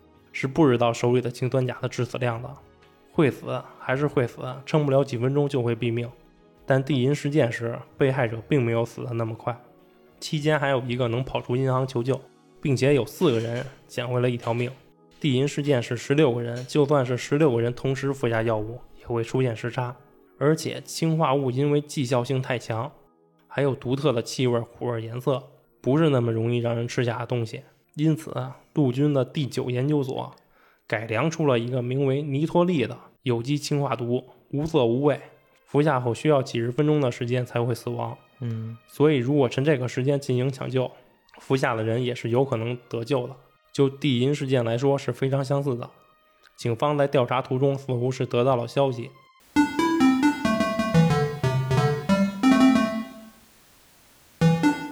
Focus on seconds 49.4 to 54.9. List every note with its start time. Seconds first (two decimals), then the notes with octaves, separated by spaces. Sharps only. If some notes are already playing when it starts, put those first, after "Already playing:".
49.56 D4
49.79 E4
50.00 C4
50.23 D4
50.45 A3
50.61 A3
50.78 A3
50.94 E3
51.10 D3
51.44 C3
51.70 C3
51.77 D3
52.09 G3
52.43 C4
52.52 A3
52.60 C4
52.76 A3
54.41 E3
54.63 D4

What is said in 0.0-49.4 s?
是不知道手里的氰酸钾的致死量的。会死还是会死，撑不了几分钟就会毙命。但地银事件时，被害者并没有死得那么快，期间还有一个能跑出银行求救，并且有四个人捡回了一条命。地银事件是十六个人，就算是十六个人同时服下药物，也会出现时差。而且氰化物因为绩效性太强，还有独特的气味、苦味、颜色，不是那么容易让人吃下的东西。因此，陆军的第九研究所改良出了一个名为尼托利的有机氰化毒，无色无味，服下后需要几十分钟的时间才会死亡。嗯所以，如果趁这个时间进行抢救，服下的人也是有可能得救的。就地银事件来说是非常相似的。警方在调查途中似乎是得到了消息，